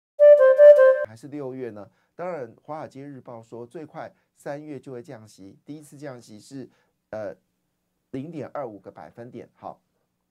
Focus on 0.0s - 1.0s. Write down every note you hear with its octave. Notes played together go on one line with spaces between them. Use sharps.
D5
C5
D5
C5